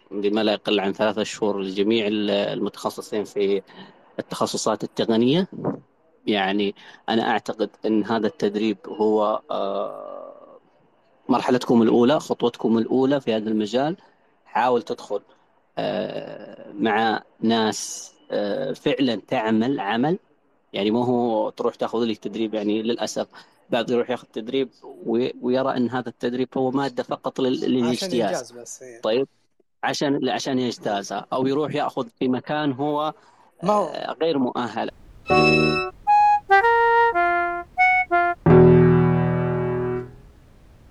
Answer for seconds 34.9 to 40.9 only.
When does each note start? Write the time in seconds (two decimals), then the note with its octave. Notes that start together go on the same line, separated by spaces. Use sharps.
35.30 D#2 F#4 D5 F#5 E6
36.07 G#5
36.49 G4
36.62 A#4
37.14 F4
37.78 F#5
38.10 F4
38.46 E2 B2